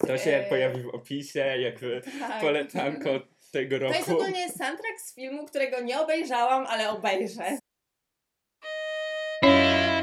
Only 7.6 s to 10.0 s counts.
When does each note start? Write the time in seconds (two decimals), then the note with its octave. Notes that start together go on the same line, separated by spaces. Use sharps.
8.63 D#5
9.43 F#2 C#4 E4 F4 C#5 D#5